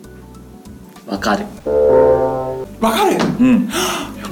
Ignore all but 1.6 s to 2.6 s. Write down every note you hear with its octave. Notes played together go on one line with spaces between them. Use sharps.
D2
C3